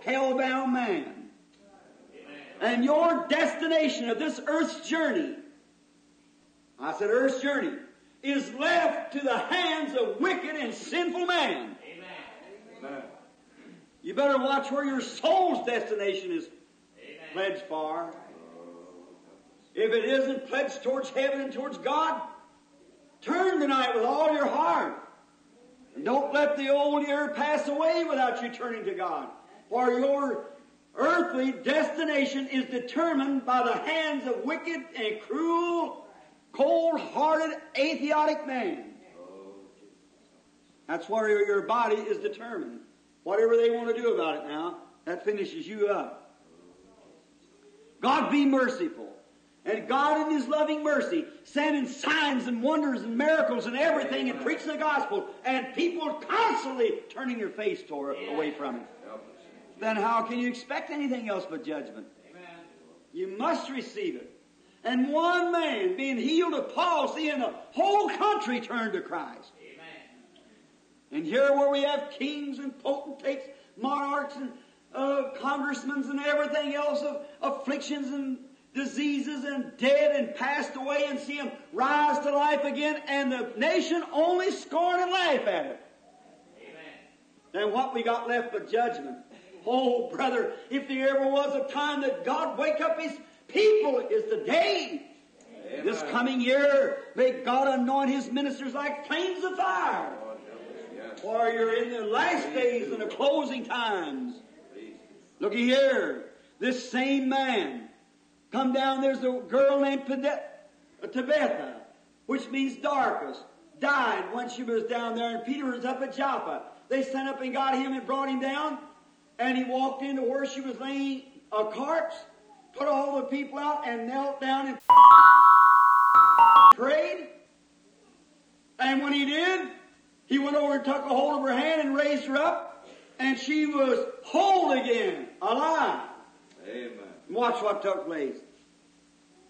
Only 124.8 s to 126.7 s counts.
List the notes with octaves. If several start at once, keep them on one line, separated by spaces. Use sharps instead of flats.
B5
C#6
D6
E6
F#6
E6
A#5
C#6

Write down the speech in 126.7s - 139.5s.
prayed. And when he did, he went over and took a hold of her hand and raised her up and she was whole again, alive. Amen. Watch what took place.